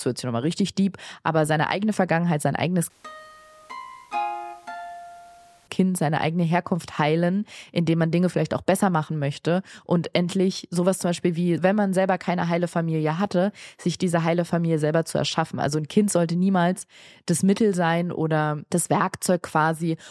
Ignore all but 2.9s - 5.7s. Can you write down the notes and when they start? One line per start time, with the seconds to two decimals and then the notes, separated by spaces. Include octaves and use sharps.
3.04 D#5
3.70 B5 C6
4.11 F4 G#5 D#6
4.67 F5 A5